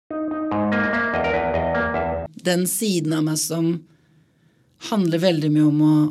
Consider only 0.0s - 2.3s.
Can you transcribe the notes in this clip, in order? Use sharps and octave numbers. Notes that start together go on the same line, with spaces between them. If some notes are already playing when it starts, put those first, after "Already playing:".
D#4
D#4
G#2
A#3 D#5
D#5
A#3 E5
E2 D#5
A#4
E2 B4
E2 D#5
A#3
E2 E5